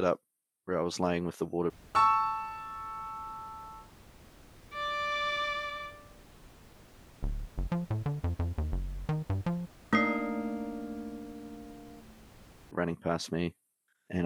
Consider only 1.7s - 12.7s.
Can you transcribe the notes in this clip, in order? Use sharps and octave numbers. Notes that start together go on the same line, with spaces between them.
A5 C#6 E6
D5 D6
D1
F#1
F3
A2
D3
F2
F2
D#2
F#1
D#3
G2
F3
A3 A#3 D4 D#4 D#6 C7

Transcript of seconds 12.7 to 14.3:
running past me, and